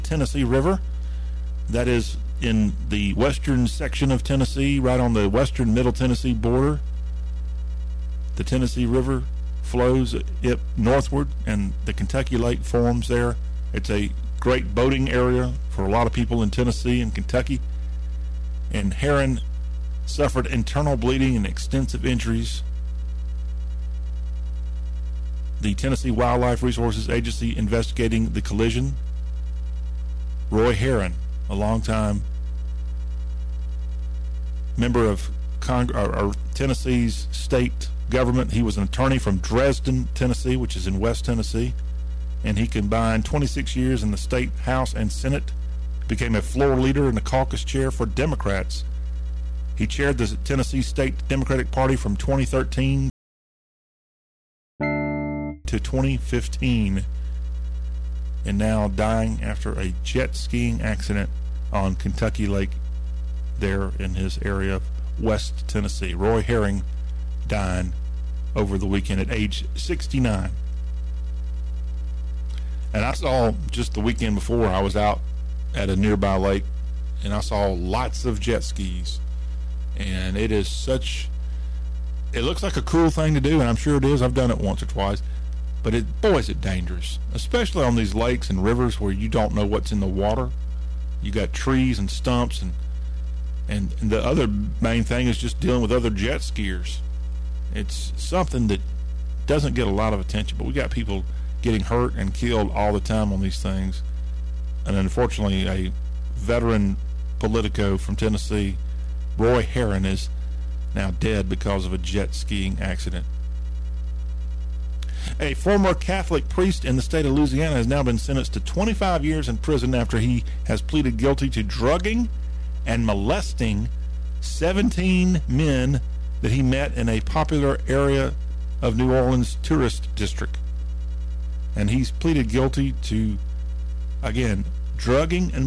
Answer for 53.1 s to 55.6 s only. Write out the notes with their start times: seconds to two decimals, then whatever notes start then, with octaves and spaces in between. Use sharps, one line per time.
54.80 D2 D4 E5 C7